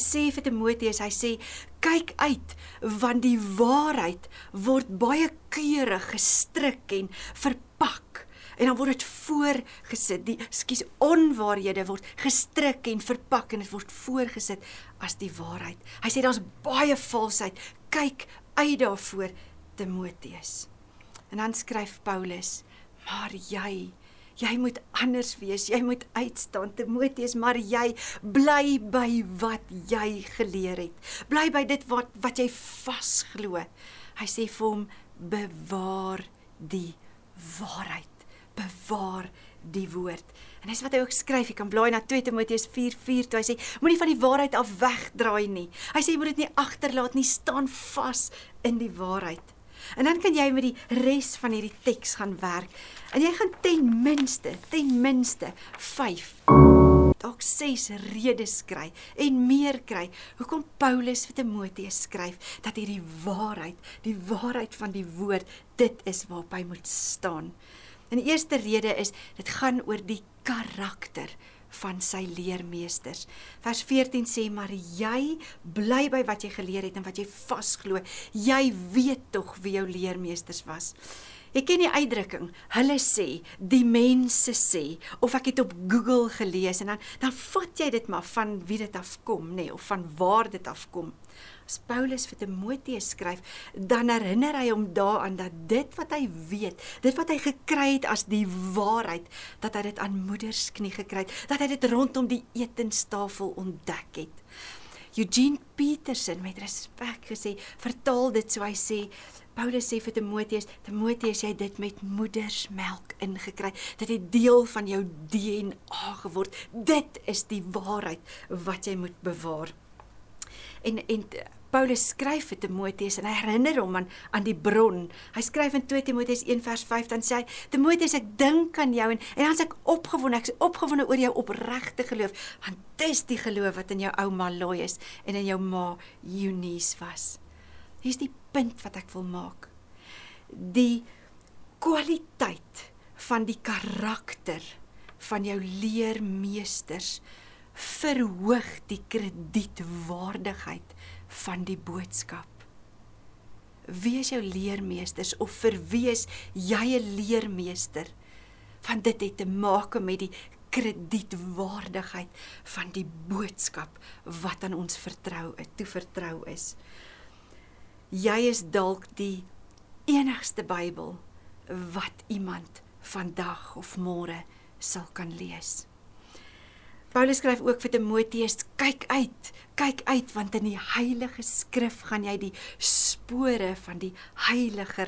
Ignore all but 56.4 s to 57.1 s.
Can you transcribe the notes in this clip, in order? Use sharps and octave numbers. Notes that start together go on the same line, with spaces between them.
D2 C#3 F#3 A3 D4 C#6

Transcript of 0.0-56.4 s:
sê vir Timoteus, hy sê kyk uit want die waarheid word baie keurig gestrik en verpak en dan word dit voorgesit. Die skus onwaarhede word gestrik en verpak en dit word voorgesit as die waarheid. Hy sê daar's baie valsheid. Kyk uit daarvoor Timoteus. En dan skryf Paulus: "Maar jy Jy moet anders wees, jy moet uitstaan, Timoteus, maar jy bly by wat jy geleer het. Bly by dit wat wat jy vasglo. Hy sê vir hom: "Bewaar die waarheid. Bewaar die woord." En dis wat hy ook skryf. Jy kan blaai na 2 Timoteus 4:4 toe hy sê: "Moenie van die waarheid af wegdraai nie." Hy sê jy moet dit nie agterlaat nie, staan vas in die waarheid. En dan kan jy met die res van hierdie teks gaan werk. En jy gaan ten minste, ten minste 5,